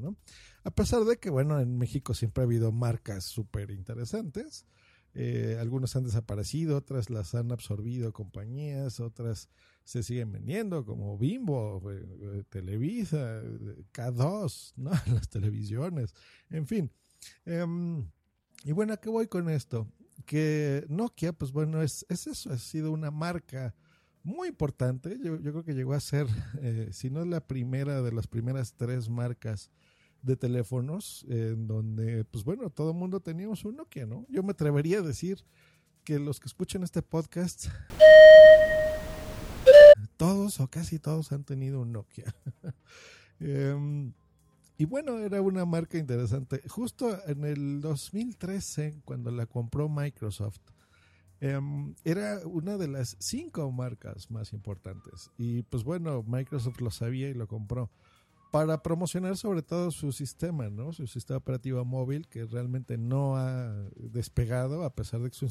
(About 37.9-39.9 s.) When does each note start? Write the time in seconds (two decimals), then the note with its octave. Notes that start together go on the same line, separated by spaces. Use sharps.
38.00 D#5
39.67 C5
39.73 D5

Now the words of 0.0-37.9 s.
¿no? A pesar de que, bueno, en México siempre ha habido marcas súper interesantes. Eh, algunas han desaparecido, otras las han absorbido compañías, otras se siguen vendiendo, como Bimbo, eh, Televisa, K2, ¿no? Las televisiones, en fin. Em, y bueno, ¿a qué voy con esto? Que Nokia, pues bueno, es, es eso, ha sido una marca muy importante. Yo, yo creo que llegó a ser, eh, si no es la primera de las primeras tres marcas de teléfonos, en donde, pues bueno, todo el mundo teníamos un Nokia, ¿no? Yo me atrevería a decir que los que escuchan este podcast,